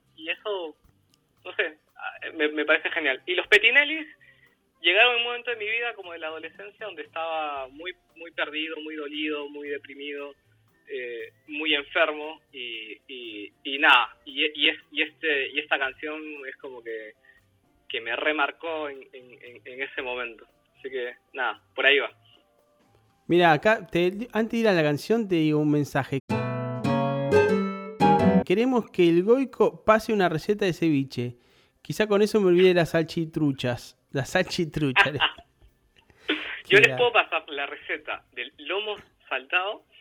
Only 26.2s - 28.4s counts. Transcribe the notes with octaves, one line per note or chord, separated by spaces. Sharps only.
B2 A3 A5
C#3 A#3 C#4
G#4 C5 C#5 D#5 A5
G3 A4
D#3 G3 C#4 A#4 G#5
F2 F#3 G3 B3 E5